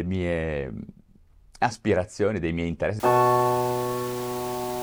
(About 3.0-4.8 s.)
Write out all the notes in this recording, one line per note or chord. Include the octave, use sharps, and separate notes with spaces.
B2 A5 C#6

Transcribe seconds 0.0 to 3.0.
mie aspirazioni, dei miei interessi,